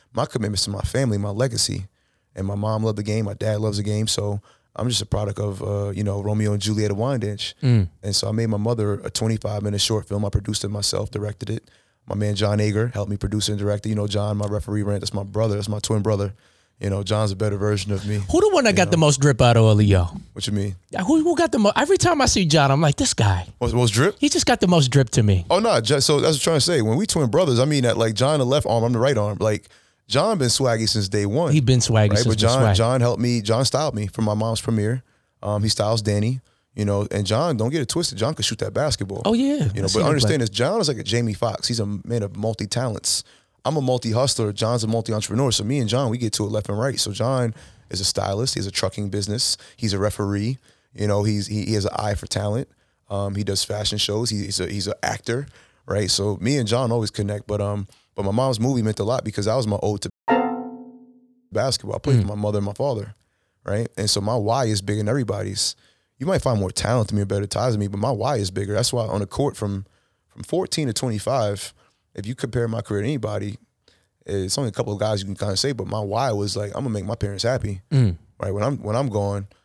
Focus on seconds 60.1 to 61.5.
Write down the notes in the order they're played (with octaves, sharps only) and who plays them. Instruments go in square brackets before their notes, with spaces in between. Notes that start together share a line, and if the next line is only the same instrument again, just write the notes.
[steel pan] B3 C4 A4 F5 A5 A#5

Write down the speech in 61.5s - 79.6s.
basketball. I played for my mother and my father, right? And so my why is bigger than everybody's. You might find more talent than me or better ties than me, but my why is bigger. That's why on the court from from 14 to 25, if you compare my career to anybody, it's only a couple of guys you can kind of say, but my why was like, I'm gonna make my parents happy. Right. When I'm when I'm gone,